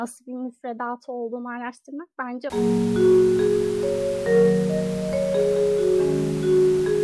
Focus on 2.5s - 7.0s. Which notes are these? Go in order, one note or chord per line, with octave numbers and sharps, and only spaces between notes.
A#2 F#3 A#3 G#4
F#4
G#4
C#5
D#3 F#3 A#3 A#4
D#5
C#5
G#4
G#4
F#4
D#3 G#3 C#4
F#4
G#4